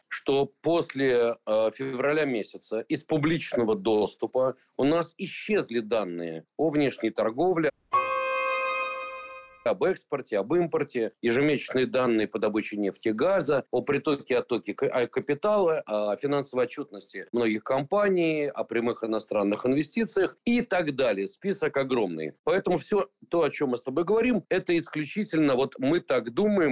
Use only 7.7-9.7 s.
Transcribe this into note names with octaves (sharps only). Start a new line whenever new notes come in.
C5 C#6 D#6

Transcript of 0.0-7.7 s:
Что после э, февраля месяца из публичного доступа у нас исчезли данные о внешней торговле,